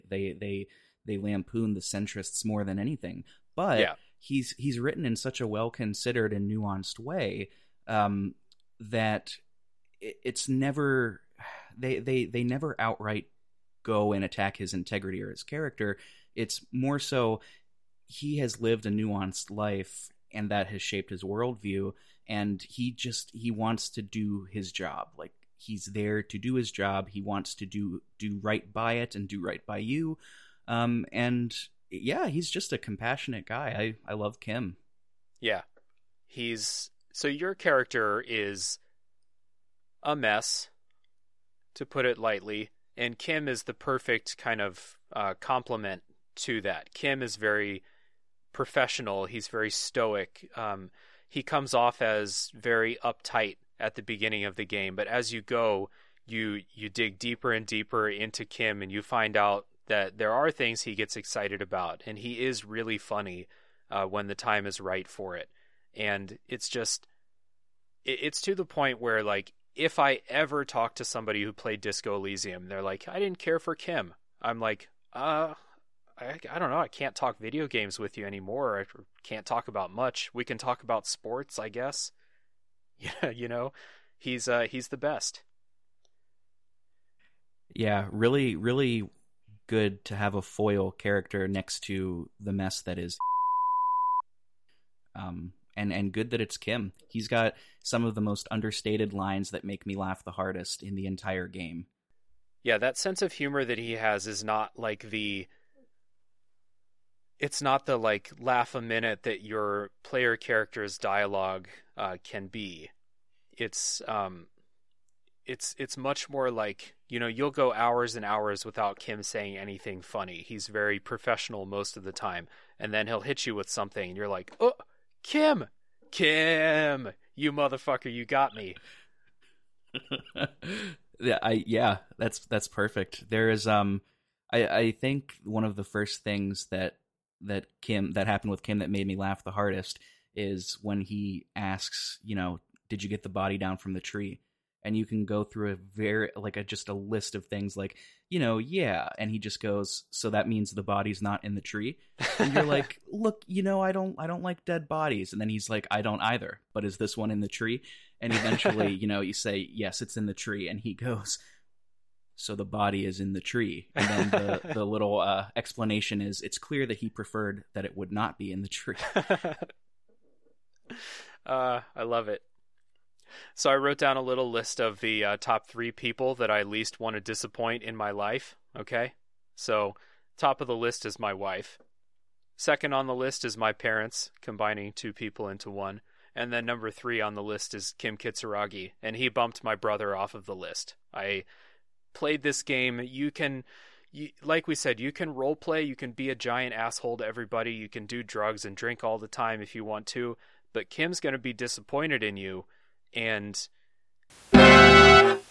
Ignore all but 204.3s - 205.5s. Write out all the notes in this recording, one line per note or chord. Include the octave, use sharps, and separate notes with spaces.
D2 A2 G3 B3 G4 C5 E5 F#5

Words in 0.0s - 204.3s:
They they they lampoon the centrists more than anything. But yeah. he's he's written in such a well considered and nuanced way um, that it's never they they they never outright go and attack his integrity or his character. It's more so he has lived a nuanced life and that has shaped his worldview and he just he wants to do his job. Like he's there to do his job. He wants to do do right by it and do right by you. Um and yeah he's just a compassionate guy. I i love kim. Yeah. He's so your character is a mess, to put it lightly, and Kim is the perfect kind of uh, complement to that. Kim is very professional. He's very stoic. Um, he comes off as very uptight at the beginning of the game, but as you go, you you dig deeper and deeper into Kim, and you find out that there are things he gets excited about, and he is really funny uh, when the time is right for it. And it's just, it, it's to the point where like if I ever talk to somebody who played Disco Elysium, they're like, I didn't care for Kim. I'm like, uh, I, I don't know. I can't talk video games with you anymore. I can't talk about much. We can talk about sports, I guess. Yeah, you know, he's uh, he's the best. Yeah, really, really good to have a foil character next to the mess that is. Um, and and good that it's Kim. He's got some of the most understated lines that make me laugh the hardest in the entire game. Yeah, that sense of humor that he has is not like the it's not the like laugh a minute that your player character's dialogue uh, can be. It's um, it's it's much more like you know you'll go hours and hours without Kim saying anything funny. He's very professional most of the time, and then he'll hit you with something, and you're like, "Oh, Kim, Kim, you motherfucker, you got me." yeah, I yeah, that's that's perfect. There is um, I I think one of the first things that that Kim that happened with Kim that made me laugh the hardest is when he asks, you know, did you get the body down from the tree? And you can go through a very like a just a list of things like, you know, yeah, and he just goes, so that means the body's not in the tree. And you're like, look, you know, I don't I don't like dead bodies. And then he's like, I don't either. But is this one in the tree? And eventually, you know, you say, yes, it's in the tree, and he goes, so the body is in the tree. And then the, the little uh, explanation is it's clear that he preferred that it would not be in the tree. uh, I love it. So I wrote down a little list of the uh, top three people that I least want to disappoint in my life. Okay. So top of the list is my wife. Second on the list is my parents, combining two people into one. And then number three on the list is Kim Kitsuragi, and he bumped my brother off of the list. I played this game, you can, you, like we said, you can role play, you can be a giant asshole to everybody, you can do drugs and drink all the time if you want to, but Kim's going to be disappointed in you, and